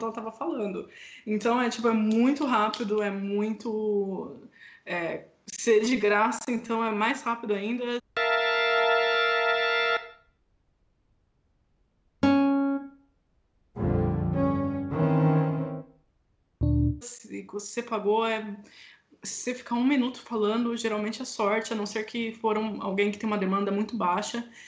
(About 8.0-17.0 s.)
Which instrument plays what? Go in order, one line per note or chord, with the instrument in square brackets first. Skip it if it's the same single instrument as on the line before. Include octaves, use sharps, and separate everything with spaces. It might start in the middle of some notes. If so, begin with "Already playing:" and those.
[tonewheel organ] A#4 E5 F5 A5
[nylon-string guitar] C#4
[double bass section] A#1 F2 D3 G3
G2 C#4
D#3 E3 C4 C#4
[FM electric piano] D2 D4 [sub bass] A#2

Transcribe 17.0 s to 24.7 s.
Se você pagou é se você ficar um minuto falando, geralmente é sorte, a não ser que for um, alguém que tem uma demanda muito baixa